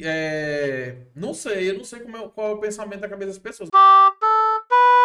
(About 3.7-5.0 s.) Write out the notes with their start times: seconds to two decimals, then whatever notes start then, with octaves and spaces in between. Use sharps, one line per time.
3.74 G4
4.22 A4
4.71 B4